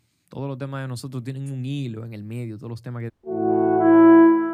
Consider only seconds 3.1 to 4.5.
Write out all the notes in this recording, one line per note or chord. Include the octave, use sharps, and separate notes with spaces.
A2 E3 A3 F#4
E4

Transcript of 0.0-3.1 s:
todos los temas de nosotros tienen un hilo en el medio, todos los temas que